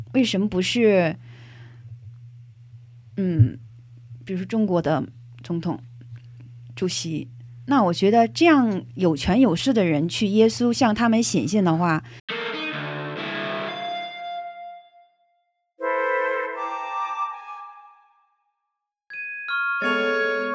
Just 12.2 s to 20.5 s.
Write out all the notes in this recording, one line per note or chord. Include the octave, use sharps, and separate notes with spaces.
A3 A#3
D#4
D2
G2 E4
F5
E4 A4 B4 C5
G5 A5 A#5 D6
G#5
G#6 D#7
C#6 F6
G#3 B3 A4 C#5 A6 C#7 F7